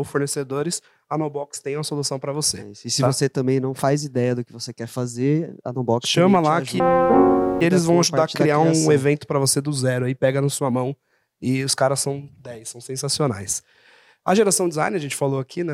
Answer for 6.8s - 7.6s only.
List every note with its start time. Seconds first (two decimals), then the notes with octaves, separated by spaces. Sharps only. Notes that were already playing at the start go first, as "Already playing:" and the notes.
Already playing: F3 C4
7.09 A#3 C#4 F#4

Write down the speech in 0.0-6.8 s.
fornecedores, a Nobox tem uma solução para você. é. E se Tá. você também não faz ideia do que você quer fazer, a Nobox Chama lá que